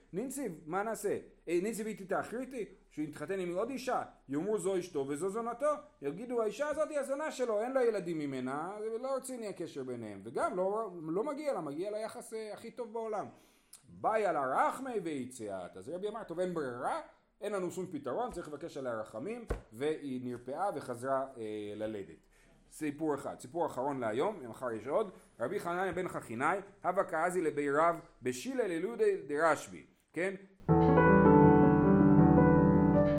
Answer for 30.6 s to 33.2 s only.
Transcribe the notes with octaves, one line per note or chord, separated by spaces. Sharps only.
E2 A4
C#4
B4
G3
D3 A4
E2
C#4
G3
D3
E2
C#4 B4
G3
D3
D5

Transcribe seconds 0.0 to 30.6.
נינסיב, מה נעשה? אה, נינסיב איתי תאחריתי? שהוא יתחתן עם עוד אישה? יאמרו זו אשתו וזו זונתו? יגידו האישה הזאת היא הזונה שלו, אין לה ילדים ממנה, לא רציני הקשר ביניהם. וגם לא, לא מגיע לה, מגיע לה יחס אה, הכי טוב בעולם. באי על הרחמי ויציאת. אז רבי אמר, טוב אין ברירה, אין לנו שום פתרון, צריך לבקש עליה רחמים, והיא נרפאה וחזרה אה, ללדת. סיפור אחד. סיפור אחרון להיום, מחר יש עוד. רבי חנניה בן חכינאי, הווה קאזי לבי רב בשילה ללודי דרשב"י, כן?